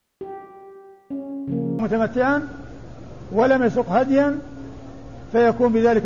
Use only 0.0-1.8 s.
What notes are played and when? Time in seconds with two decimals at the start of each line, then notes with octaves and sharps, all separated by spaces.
0.21 G4
1.10 C#4
1.47 C#3 F3 A#3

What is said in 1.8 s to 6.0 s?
متمتعا ولم يسق هديا فيكون بذلك